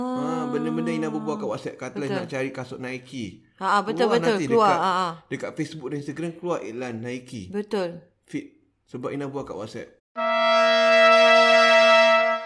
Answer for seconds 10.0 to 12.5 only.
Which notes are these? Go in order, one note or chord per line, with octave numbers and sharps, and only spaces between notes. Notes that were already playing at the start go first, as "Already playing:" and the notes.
A#3 E5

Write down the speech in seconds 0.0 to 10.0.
Ah, benda-benda Ina berbual kat WhatsApp katalah nak cari kasut Nike. Ah, ah, betul, Keluar betul. nanti Keluar, Dekat, ah, ah. dekat Facebook dan Instagram keluar iklan Nike. Betul. Fit. Sebab Ina buat kat WhatsApp.